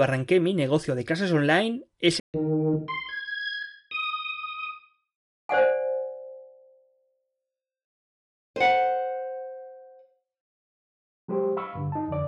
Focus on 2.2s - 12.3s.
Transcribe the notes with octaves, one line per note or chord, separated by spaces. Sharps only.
D#3
C6
G#6
D#6
C5 D5 F#5 G#5
C5 F#5
F#3 G#3 G4 C5
F5 B5 C#6 E6
G2 D3
D#4 A5
F2 D3 D5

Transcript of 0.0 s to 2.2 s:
arranqué mi negocio de clases online, es